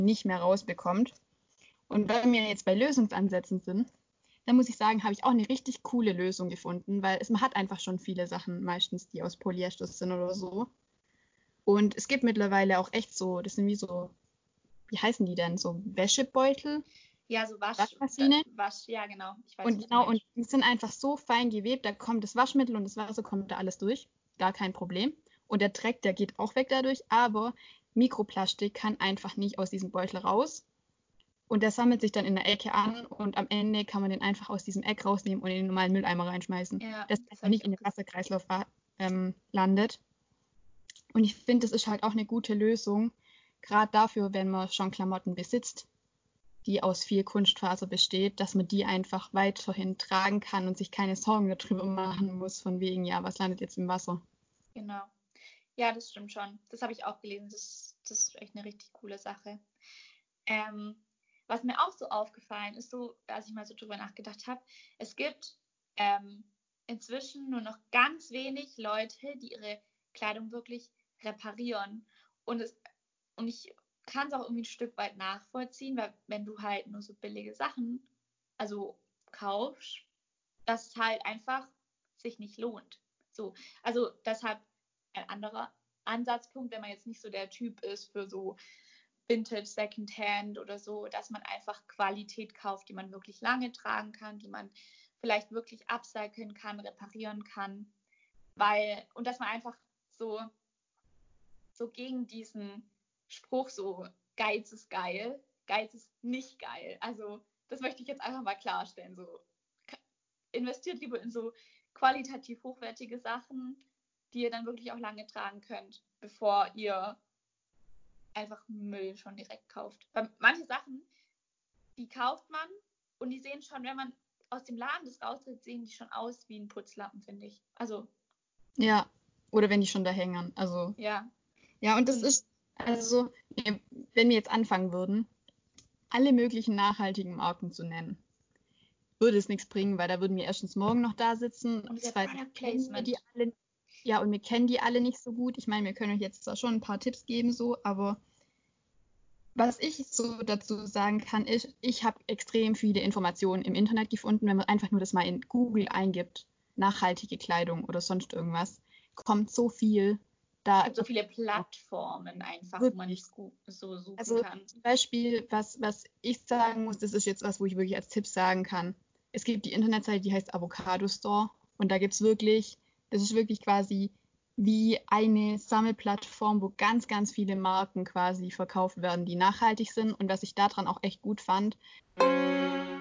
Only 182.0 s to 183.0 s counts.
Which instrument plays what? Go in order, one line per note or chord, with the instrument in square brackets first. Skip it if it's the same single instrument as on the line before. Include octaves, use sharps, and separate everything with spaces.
[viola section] F#3 C#4 [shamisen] C5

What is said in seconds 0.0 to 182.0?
nicht mehr rausbekommt. Und wenn wir jetzt bei Lösungsansätzen sind, dann muss ich sagen, habe ich auch eine richtig coole Lösung gefunden, weil es, man hat einfach schon viele Sachen meistens, die aus Polyester sind oder so. Und es gibt mittlerweile auch echt so, das sind wie so, wie heißen die denn, so Wäschebeutel? Ja, so Wasch, Waschmaschine. Äh, Wasch, ja, genau. Weiß, und genau, und die sind einfach so fein gewebt, da kommt das Waschmittel und das Wasser kommt da alles durch. Gar kein Problem. Und der Dreck, der geht auch weg dadurch, aber Mikroplastik kann einfach nicht aus diesem Beutel raus. Und der sammelt sich dann in der Ecke an und am Ende kann man den einfach aus diesem Eck rausnehmen und in den normalen Mülleimer reinschmeißen. Ja, dass das nicht in den Wasserkreislauf ähm, landet. Und ich finde, das ist halt auch eine gute Lösung, gerade dafür, wenn man schon Klamotten besitzt, die aus viel Kunstfaser besteht, dass man die einfach weiterhin tragen kann und sich keine Sorgen darüber machen muss, von wegen, ja, was landet jetzt im Wasser. Genau. Ja, das stimmt schon. Das habe ich auch gelesen. Das, das ist echt eine richtig coole Sache. Ähm, was mir auch so aufgefallen ist, so, als ich mal so drüber nachgedacht habe, es gibt ähm, inzwischen nur noch ganz wenig Leute, die ihre Kleidung wirklich reparieren. Und, es, und ich kann es auch irgendwie ein Stück weit nachvollziehen, weil wenn du halt nur so billige Sachen, also kaufst, dass es halt einfach sich nicht lohnt. So, also deshalb ein anderer Ansatzpunkt, wenn man jetzt nicht so der Typ ist für so Vintage, Secondhand oder so, dass man einfach Qualität kauft, die man wirklich lange tragen kann, die man vielleicht wirklich upcyclen kann, reparieren kann, weil und dass man einfach so so gegen diesen Spruch so Geiz ist geil, Geiz ist nicht geil. Also das möchte ich jetzt einfach mal klarstellen. So investiert lieber in so qualitativ hochwertige Sachen, die ihr dann wirklich auch lange tragen könnt, bevor ihr einfach Müll schon direkt kauft. Weil manche Sachen, die kauft man und die sehen schon, wenn man aus dem Laden das raustritt, sehen die schon aus wie ein Putzlappen, finde ich. Also. Ja, oder wenn die schon da hängen. Also. Ja. Ja, und das ist, also, wenn wir jetzt anfangen würden, alle möglichen nachhaltigen Marken zu nennen, würde es nichts bringen, weil da würden wir erstens morgen noch da sitzen. Und zweitens die alle. Ja, und wir kennen die alle nicht so gut. Ich meine, wir können euch jetzt zwar schon ein paar Tipps geben, so, aber was ich so dazu sagen kann, ist, ich habe extrem viele Informationen im Internet gefunden, wenn man einfach nur das mal in Google eingibt, nachhaltige Kleidung oder sonst irgendwas, kommt so viel da, es gibt so viele Plattformen einfach, wo man nicht so suchen also kann. Zum Beispiel, was, was ich sagen muss, das ist jetzt was, wo ich wirklich als Tipp sagen kann. Es gibt die Internetseite, die heißt Avocado Store und da gibt es wirklich, das ist wirklich quasi wie eine Sammelplattform, wo ganz, ganz viele Marken quasi verkauft werden, die nachhaltig sind. Und was ich daran auch echt gut fand,